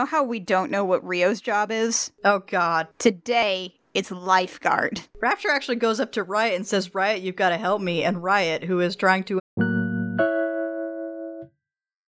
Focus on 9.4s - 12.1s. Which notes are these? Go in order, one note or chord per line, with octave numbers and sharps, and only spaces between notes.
A2 F#3 A#3 F#6
E4 C#5 E5 F#6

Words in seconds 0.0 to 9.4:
how we don't know what Rio's job is? Oh god. Today, it's lifeguard. Rapture actually goes up to Riot and says, Riot, you've got to help me. And Riot, who is trying to